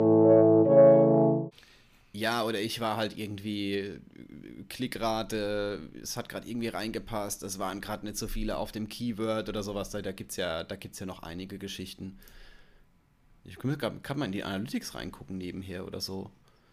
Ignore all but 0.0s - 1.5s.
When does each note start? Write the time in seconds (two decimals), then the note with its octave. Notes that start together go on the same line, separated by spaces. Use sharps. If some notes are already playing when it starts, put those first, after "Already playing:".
Already playing: A2 E3 A3
0.26 C#5
0.65 C#3 E3 A3 C#5